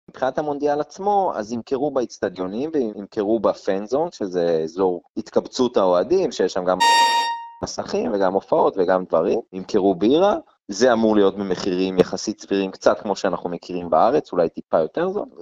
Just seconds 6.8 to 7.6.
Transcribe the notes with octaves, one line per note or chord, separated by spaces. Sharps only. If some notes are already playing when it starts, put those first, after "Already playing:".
Already playing: A#5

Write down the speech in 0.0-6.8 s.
מבחינת המונדיאל עצמו, אז ימכרו באיצטדיונים וימכרו בפנזון, שזה אזור התקבצות האוהדים, שיש שם גם